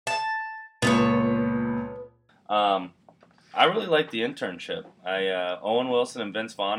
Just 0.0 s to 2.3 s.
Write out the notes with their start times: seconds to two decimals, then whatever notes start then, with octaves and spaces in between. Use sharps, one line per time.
0.07 A5
0.82 C#2 A#2 B3 A4 C#5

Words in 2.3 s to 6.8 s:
Um, I really like the internship. I uh, Owen Wilson and Vince Vaughn.